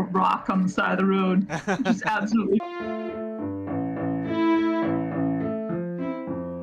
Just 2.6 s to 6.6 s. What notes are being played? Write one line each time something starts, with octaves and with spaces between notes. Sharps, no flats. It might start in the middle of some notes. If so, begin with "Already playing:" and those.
Already playing: F4
A3
A3
G2
A1
A1
A3 E4
A3
A1
A1
A3
F3
C4 E4
F2